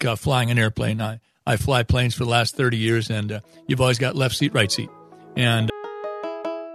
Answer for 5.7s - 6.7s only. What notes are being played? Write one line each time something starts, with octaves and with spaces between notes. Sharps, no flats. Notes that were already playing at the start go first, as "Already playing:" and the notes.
Already playing: G#4
A#4
D#5
E4
E4